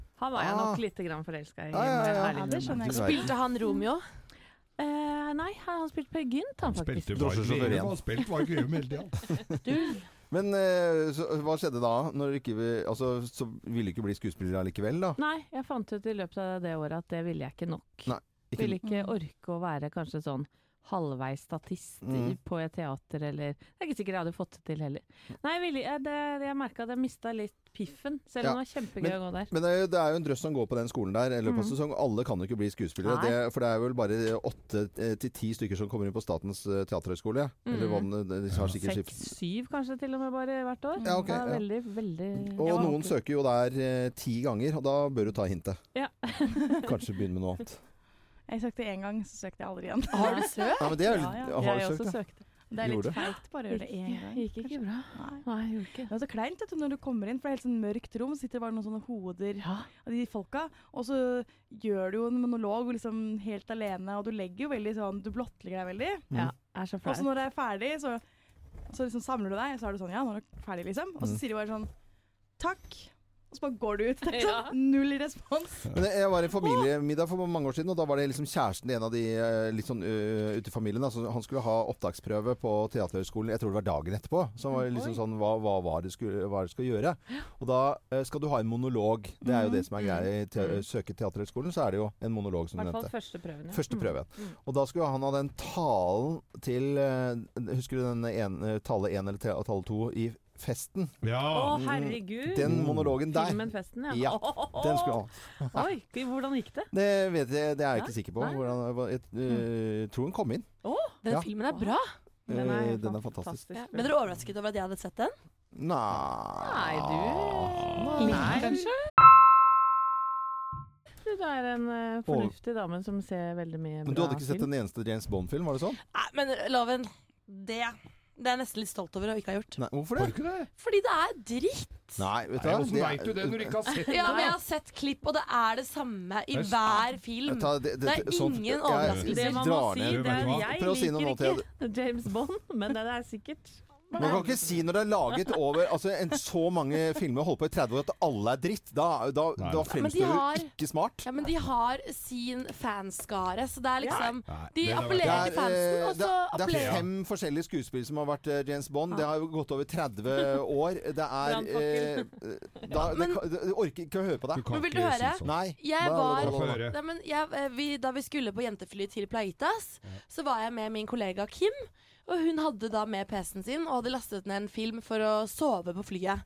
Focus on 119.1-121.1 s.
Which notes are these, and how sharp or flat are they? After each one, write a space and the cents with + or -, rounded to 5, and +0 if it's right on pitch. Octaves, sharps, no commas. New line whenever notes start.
C6 +20 E6 +0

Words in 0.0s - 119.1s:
Han var jeg Ah. nok lite grann forelska i. Ja, ja, ja. Spilte han Romeo? Uh, nei, han, spilte Per Gynt, han Han faktisk. spilte var, han spilte Varg VM hele tida. Men eh, så, hva skjedde da? Når ikke, altså, så ville du ikke bli skuespiller allikevel, da? Nei, jeg fant ut i løpet av det året at det ville jeg ikke nok. Nei, ikke- Ville ikke orke å være kanskje sånn halvveis statist Mm. på et teater, eller Det er ikke sikkert jeg hadde fått det til heller. Nei, jeg, ville, jeg, det, jeg merka at jeg mista litt piffen, selv om det var kjempegøy å gå der. Men det er, jo, det er jo en drøss som går på den skolen der i løpet av Mm. sesong. Alle kan jo ikke bli skuespillere. Det, for det er vel bare åtte eh, til ti stykker som kommer inn på Statens eh, Mm. Eller. Seks-syv kanskje til og med bare hvert år. Ja, okay, ja. veldig, veldig Og noen søker jo der eh, ti ganger, og da bør du ta hintet. Ja. Kanskje begynne med noe annet. Jeg søkte én gang, så søkte jeg aldri igjen. har du søkt? Ja, men det er, Ja, ja. Har du søkt, ja? søkte. Det er litt feigt bare å gjøre det én gang. gikk ikke bra. Nei. Nei, gjorde ikke Det er så kleint vet du, når du kommer inn, for det er helt sånn mørkt rom. Sitter bare noen sånne hoder av de folka. Og så gjør du jo en monolog liksom helt alene, og du legger jo veldig sånn Du blottlegger deg veldig. Ja, er så Og så når det er ferdig, så, så liksom samler du deg, og så er du sånn Ja, nå er det ferdig, liksom. Og så Mm. sier de bare sånn Takk. Og så bare går du ut. Det er sånn null respons. Men jeg var i familiemiddag for mange år siden, og da var det liksom kjæresten til en av de eh, litt sånn uh, ute i familien. Altså, han skulle ha opptaksprøve på Teaterhøgskolen, jeg tror det var dagen etterpå. Så han var liksom sånn hva, hva var det skulle, hva det skal gjøre? Og da uh, skal du ha en monolog. Det er jo det som er greia i te Mm. søke Teaterhøgskolen, så er det jo en monolog, som du hvert fall første prøven. Ja. Første Mm. prøven. Mm. Og da skulle han ha den talen til uh, Husker du den ene, tale én eller tale to i Festen? Ja. Å, herregud! Den monologen der. Filmen Festen, ja. Ja, Den skulle ha. Oi, hvordan gikk det? Det vet jeg, det er jeg ikke sikker på. Hvordan, jeg eh, tror den kom inn. Å, Den Ja. filmen er bra. Den er, Eh, den er fantastisk. Ja. Ble dere overrasket over at jeg hadde sett den? Nei Nei, du Nei. Kanskje?